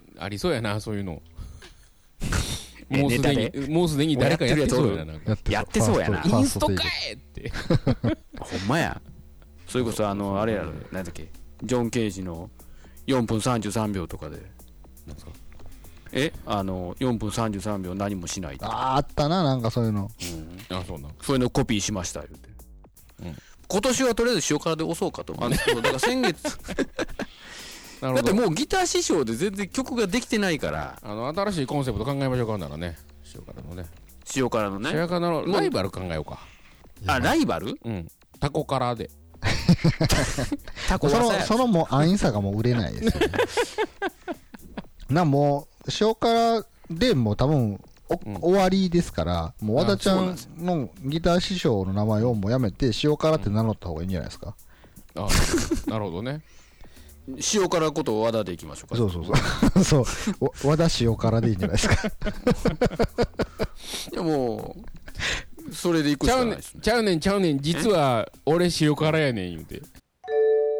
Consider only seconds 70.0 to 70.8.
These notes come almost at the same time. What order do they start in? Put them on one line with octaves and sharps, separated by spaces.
F#5 A4 D5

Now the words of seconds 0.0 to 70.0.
ありそうやな、そういうの。え もうすでネに、もうすでに誰かやってそうやな。やってそうやなインーストかテイいって。ほんまや。それこそ、あの、あれやろ、なんだっけ、ジョン・ケージの 4分33秒とかで、え？あの、4分33秒何もしないってクあーあったな、なんかそういうの。あ、そうなん。そういうのコピーしました、言うて。うん今年はとりあえず塩辛で押そうかと。あの、そうだから先月。だってもうギター師匠で全然曲ができてないから、あの、新しいコンセプト考えましょうか、ならね。塩辛のね。塩辛のね。塩辛のライバル考えようか。あ、ライバル？うん。タコ辛で。タコその、そのもう安易さがもう売れないですよね。な、もう、塩辛でもう多分、おうん終わりですから、もう和田ちゃんのギター師匠の名前をもうやめて、塩辛って名乗った方がいいんじゃないですか？あなるほどね。塩辛こと和田でいきましょうか。そうそうそう。そう。わ和田塩辛でいいんじゃないですか。でも、それでいくしちゃうねんかないですね。ちゃうねんちゃうねん実は俺塩辛やねん言うて